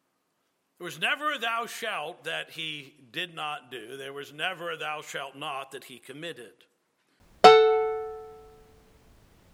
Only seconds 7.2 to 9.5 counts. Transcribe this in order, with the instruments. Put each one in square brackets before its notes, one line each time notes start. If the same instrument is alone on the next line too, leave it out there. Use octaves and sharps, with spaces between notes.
[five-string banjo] A4 F#5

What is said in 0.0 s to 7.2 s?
There was never a thou shalt that he did not do. There was never a thou shalt not that he committed.